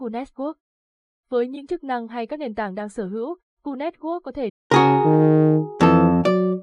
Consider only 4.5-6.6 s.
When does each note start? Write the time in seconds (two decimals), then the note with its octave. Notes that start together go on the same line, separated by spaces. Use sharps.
4.71 C#3 F#4 G#4 A#4
5.05 D#3
5.81 F2 E3 A4
6.25 F#3 D5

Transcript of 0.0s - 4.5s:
Gu Network. Với những chức năng hay các nền tảng đang sở hữu, Gu Network có thể